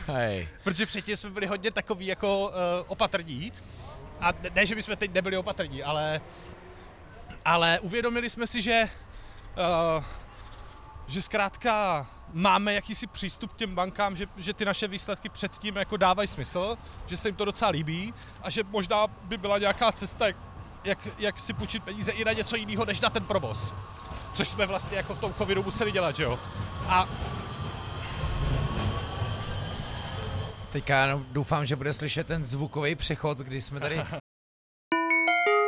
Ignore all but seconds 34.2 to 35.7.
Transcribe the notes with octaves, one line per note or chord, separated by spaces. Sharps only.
E4
C#7
F5
G#4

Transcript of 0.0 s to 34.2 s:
hej, Protože předtím jsme byli hodně takový jako uh, opatrní. A ne, ne, že bychom teď nebyli opatrní, ale, ale uvědomili jsme si, že, uh, že zkrátka máme jakýsi přístup k těm bankám, že, že ty naše výsledky předtím jako dávají smysl, že se jim to docela líbí a že možná by byla nějaká cesta, jak, jak, jak si půjčit peníze i na něco jiného, než na ten provoz. Což jsme vlastně jako v tom covidu museli dělat, že jo? A Teďka jenom doufám, že bude slyšet ten zvukový přechod, kdy jsme tady